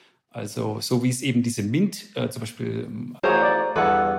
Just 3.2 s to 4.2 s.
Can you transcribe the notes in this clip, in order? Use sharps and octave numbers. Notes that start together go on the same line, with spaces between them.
A1 F4 F#4 G#4 A#4 C5 C#5 A#5
D5
E2 G2 B3 A4 B4 F#5